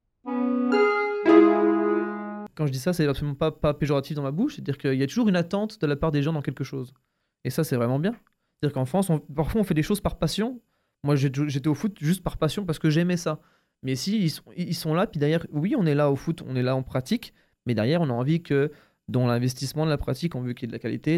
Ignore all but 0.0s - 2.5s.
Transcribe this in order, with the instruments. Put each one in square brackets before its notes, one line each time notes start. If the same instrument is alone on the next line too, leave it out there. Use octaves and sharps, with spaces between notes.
[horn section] B3 C#4
[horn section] G#4 [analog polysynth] F6
[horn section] G#3 [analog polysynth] E4 F4 G#4